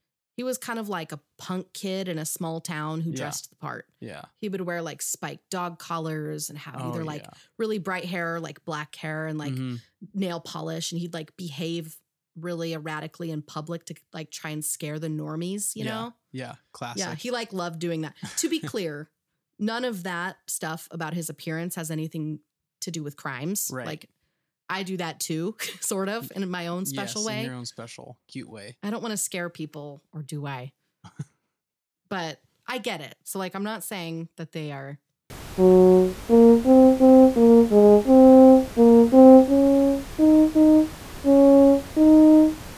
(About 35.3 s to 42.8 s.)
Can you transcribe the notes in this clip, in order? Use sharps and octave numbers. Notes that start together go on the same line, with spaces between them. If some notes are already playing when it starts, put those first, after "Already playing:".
F#3
A#3
C4
C4
A#3
G#3
C4
A#3
C4
C#4
D#4
D#4
C#4
D#4